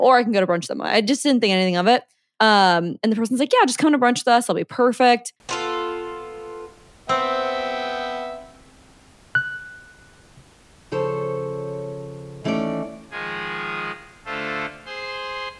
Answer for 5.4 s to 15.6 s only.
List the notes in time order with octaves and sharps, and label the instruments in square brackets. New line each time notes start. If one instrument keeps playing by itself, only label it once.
[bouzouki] B3 F4 A4
[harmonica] B3 E5 G5 [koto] C4
[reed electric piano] F#6
[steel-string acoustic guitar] C#3 F3 A4 C5 C#5
D#2 E3 A3 C#4 A#4 D5
[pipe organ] D#3 F3 G#3 G#4
D3 A3 F4 A4 C5
G#4 C5 C6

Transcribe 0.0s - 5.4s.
Or I can go to brunch somewhere. I just didn't think anything of it. Um, and the person's like, yeah, just come to brunch with us. I'll be perfect.